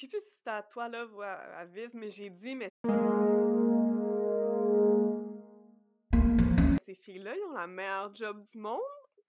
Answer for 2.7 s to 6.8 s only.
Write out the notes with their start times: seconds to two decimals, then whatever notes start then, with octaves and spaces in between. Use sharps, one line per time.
2.84 G#3 A#3
6.13 A#3
6.39 F3
6.58 C#4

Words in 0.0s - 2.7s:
sais plus si c'était à toi là ou à, à Viv, mais j'ai dit, mais